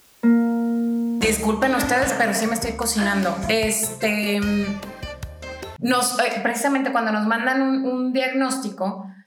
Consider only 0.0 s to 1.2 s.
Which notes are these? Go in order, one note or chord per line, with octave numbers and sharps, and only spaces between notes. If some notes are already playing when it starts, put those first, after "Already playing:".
A#3